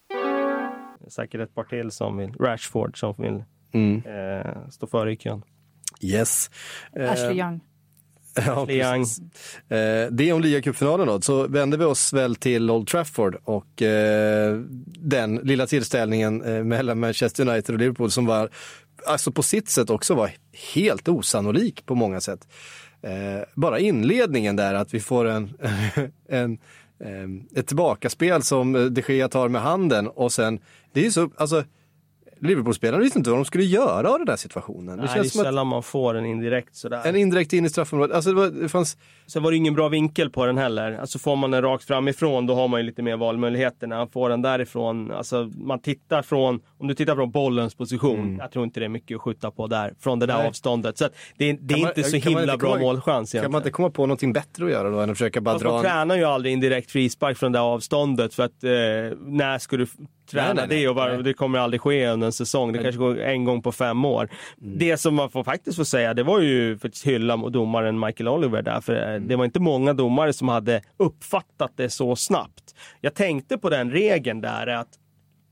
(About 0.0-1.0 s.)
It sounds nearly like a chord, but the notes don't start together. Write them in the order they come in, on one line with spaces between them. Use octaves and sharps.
G4 B3 C#5 A3 C#4